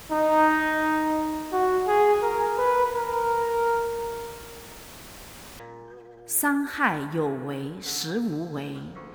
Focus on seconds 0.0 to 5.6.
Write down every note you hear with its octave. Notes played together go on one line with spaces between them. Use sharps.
D#4
F#4
G#4
A#4
B4
A#4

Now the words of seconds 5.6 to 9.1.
三害有为，实无为；